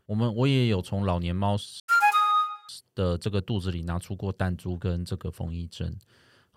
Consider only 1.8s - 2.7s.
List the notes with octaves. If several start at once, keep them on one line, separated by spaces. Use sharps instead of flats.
F6
G#5
D#6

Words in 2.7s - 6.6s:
的这个肚子里拿出过弹珠跟这个缝衣针。